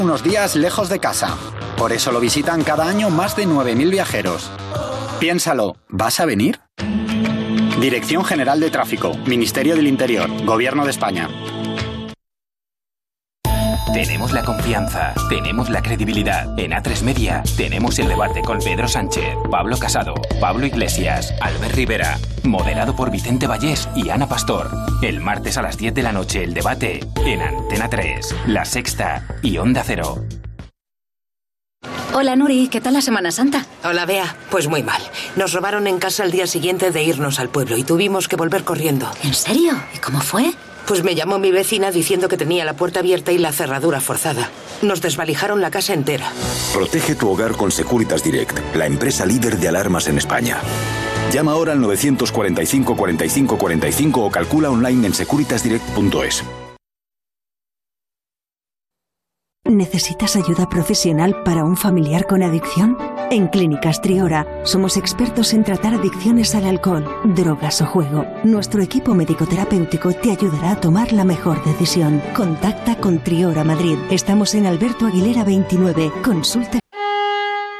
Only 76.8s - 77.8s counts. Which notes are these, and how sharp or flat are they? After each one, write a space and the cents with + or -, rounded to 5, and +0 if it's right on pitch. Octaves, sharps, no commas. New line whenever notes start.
G#4 -25